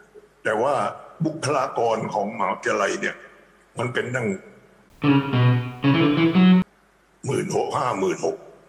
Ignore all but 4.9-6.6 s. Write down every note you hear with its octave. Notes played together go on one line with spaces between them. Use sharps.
D3
C#3
B2
C#3
E3
D3
E3
F#3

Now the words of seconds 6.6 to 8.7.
หมื่นหกห้าหมื่นหก